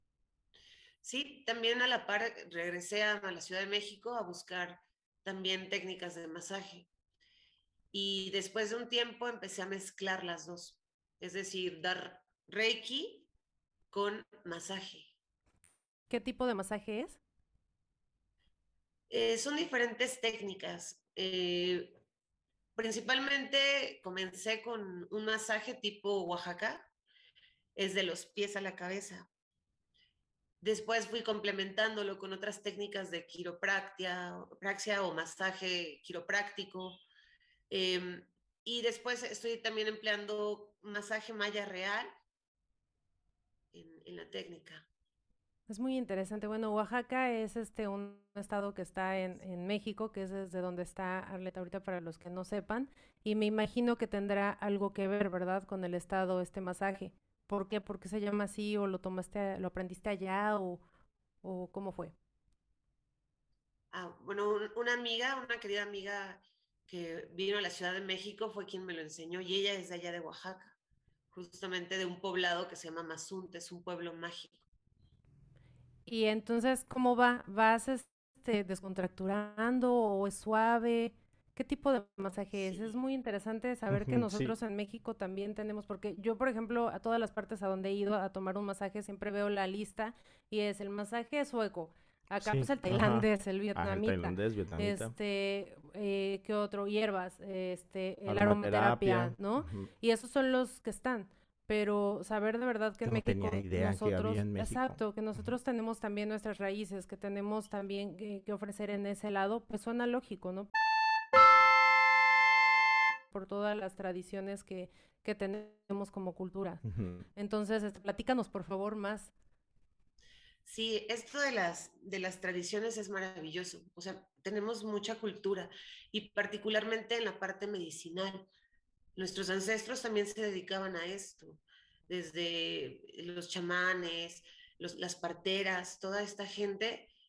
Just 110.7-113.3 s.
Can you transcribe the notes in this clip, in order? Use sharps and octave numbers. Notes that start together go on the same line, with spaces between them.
A5
C5 A5 C6 E6